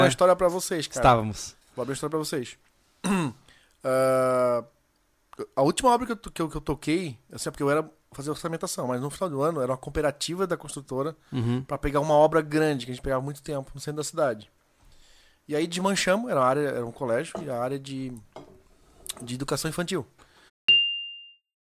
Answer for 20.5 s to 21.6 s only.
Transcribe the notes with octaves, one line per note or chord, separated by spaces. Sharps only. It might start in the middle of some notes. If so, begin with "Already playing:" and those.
F7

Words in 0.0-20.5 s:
uma história pra vocês, cara. Estávamos. Vou abrir uma história pra vocês. Ah, a última obra que eu, que eu, que eu toquei, assim, é porque eu era fazer orçamentação, mas no final do ano era uma cooperativa da construtora Uhum. Pra pegar uma obra grande, que a gente pegava muito tempo no centro da cidade. E aí desmanchamos, era, uma área, era um colégio, e a área de, de educação infantil.